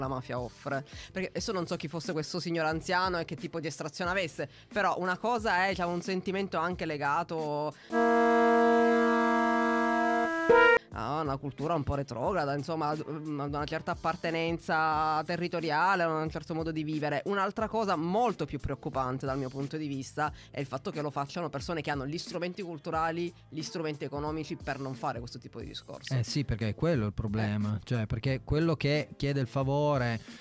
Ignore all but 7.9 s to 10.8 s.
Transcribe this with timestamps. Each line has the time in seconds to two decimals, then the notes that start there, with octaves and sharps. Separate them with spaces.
7.91 A#3 E4
10.49 A#4 B4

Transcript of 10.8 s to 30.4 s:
a una cultura un po' retrograda, insomma, ad ad una certa appartenenza territoriale, a un certo modo di vivere. Un'altra cosa molto più preoccupante dal mio punto di vista è il fatto che lo facciano persone che hanno gli strumenti culturali, gli strumenti economici per non fare questo tipo di discorso. Eh sì, perché è quello il problema. Cioè, perché quello che chiede il favore